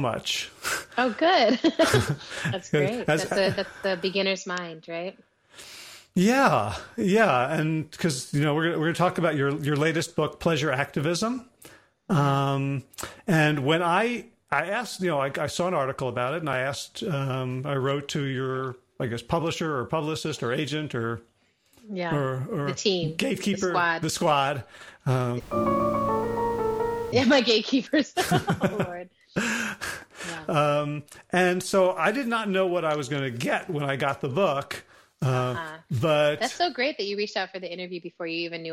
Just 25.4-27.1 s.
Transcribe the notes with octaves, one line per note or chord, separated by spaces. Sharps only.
A2 F3 C#4 F4 D5 D6
C#5 C#6
D5 D6
C#5 C#6
A4 A5
A#4 A#5
A#4 A#5
A4 A5
A#4 A#5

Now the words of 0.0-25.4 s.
much. Oh, good. that's great. As, that's, the, that's the beginner's mind, right? Yeah, yeah, and because you know we're we're going to talk about your your latest book, Pleasure Activism, um, and when I I asked, you know, I, I, saw an article about it, and I asked, um, I wrote to your, I guess, publisher or publicist or agent or, yeah, or, or the team, gatekeeper, the squad, the squad. Um,